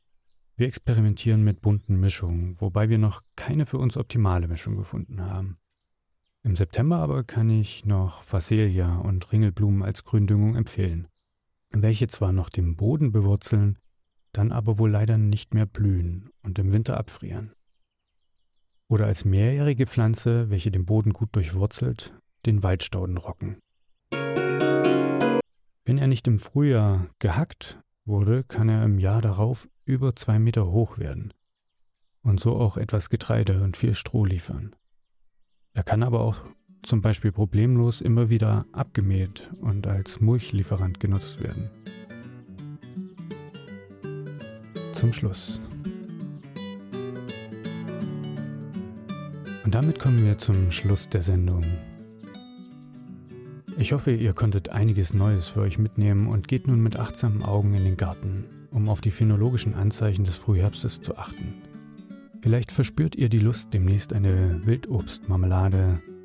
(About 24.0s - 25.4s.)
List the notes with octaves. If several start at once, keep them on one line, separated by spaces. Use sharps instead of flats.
C#3 A#4 C#5
F#4 A#4
C#3
D#4 F#4
F#3 C#4 F4
A#3 G#4 B4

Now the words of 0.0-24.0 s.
Wir experimentieren mit bunten Mischungen, wobei wir noch keine für uns optimale Mischung gefunden haben. Im September aber kann ich noch Phacelia und Ringelblumen als Gründüngung empfehlen, welche zwar noch den Boden bewurzeln, dann aber wohl leider nicht mehr blühen und im Winter abfrieren. Oder als mehrjährige Pflanze, welche den Boden gut durchwurzelt, den Waldstaudenrocken.